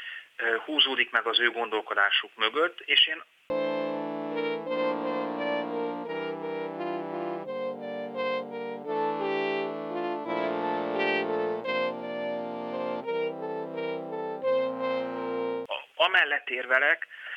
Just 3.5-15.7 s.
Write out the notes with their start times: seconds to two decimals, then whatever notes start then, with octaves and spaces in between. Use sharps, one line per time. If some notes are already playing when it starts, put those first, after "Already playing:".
Already playing: E3 A3 D4 C5
4.31 A#4
4.66 A2 F3 A#3 D4 C5
5.01 C5
5.36 D5
5.71 A#4
6.05 E3 G3 D4 A#4
6.41 A#4
6.75 F4
7.11 F4
7.45 D3 G3 A#3 C5
7.80 D5
8.15 C5
8.50 A#4
8.85 E3 A3 D4 A4
9.20 G4
9.90 F4
10.24 A#2 F3 A3 D4 E4
10.60 A4
10.95 G4
11.30 A4
11.64 C3 F3 A#3 D4 C5
11.99 D5
12.70 C5
13.04 E3 G3 C4 A#4
13.39 A4
13.74 A#4
14.08 A4
14.43 A#2 F3 C4 C5
14.78 C5
15.13 A#4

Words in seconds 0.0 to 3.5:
uh, húzódik meg az ő gondolkodásuk mögött, és én